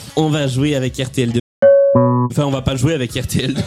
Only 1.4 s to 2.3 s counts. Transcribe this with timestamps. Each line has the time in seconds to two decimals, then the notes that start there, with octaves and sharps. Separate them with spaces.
1.62 C#5
1.95 B2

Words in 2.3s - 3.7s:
Enfin, on va pas jouer avec RTL2.